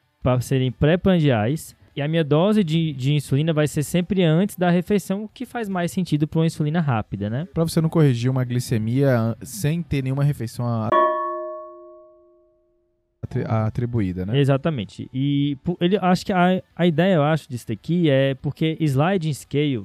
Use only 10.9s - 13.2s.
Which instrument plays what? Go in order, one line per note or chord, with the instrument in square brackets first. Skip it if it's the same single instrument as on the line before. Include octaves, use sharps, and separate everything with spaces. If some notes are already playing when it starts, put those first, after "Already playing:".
[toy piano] F4 D#5 C#6